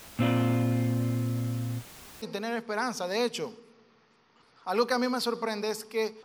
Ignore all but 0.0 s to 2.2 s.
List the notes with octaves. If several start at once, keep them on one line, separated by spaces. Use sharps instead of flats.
A#2 C4 F4 D5